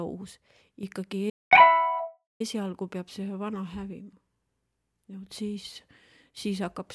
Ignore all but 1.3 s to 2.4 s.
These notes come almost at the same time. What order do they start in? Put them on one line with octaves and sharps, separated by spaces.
F#5 G5 B5 E5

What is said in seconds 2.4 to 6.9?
esialgu peab see vana hävima. ja vot siis, siis hakkab